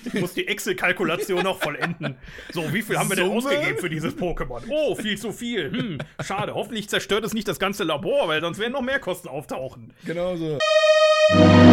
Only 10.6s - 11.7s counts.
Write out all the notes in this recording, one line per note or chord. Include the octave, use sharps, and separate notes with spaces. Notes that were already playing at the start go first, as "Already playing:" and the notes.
Already playing: D#5
G2 F3 B3 D#4 D#5